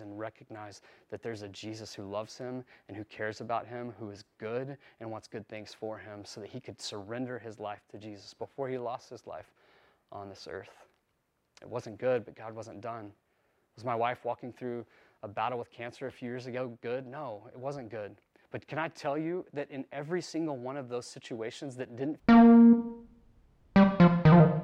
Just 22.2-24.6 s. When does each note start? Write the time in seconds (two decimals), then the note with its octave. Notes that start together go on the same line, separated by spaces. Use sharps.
22.29 A#3
23.76 G3
24.00 F3
24.25 D#3
24.32 F3
24.40 D#3